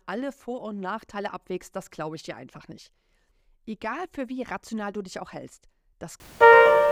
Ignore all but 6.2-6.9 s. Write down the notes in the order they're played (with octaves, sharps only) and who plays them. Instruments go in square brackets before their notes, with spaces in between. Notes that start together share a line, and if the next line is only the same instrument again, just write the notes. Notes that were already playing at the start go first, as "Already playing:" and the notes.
[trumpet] A#4 [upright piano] D5
[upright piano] C5
D5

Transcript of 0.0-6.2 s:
alle Vor- und Nachteile abwägst, das glaube ich dir einfach nicht. Egal für wie rational du dich auch hältst, das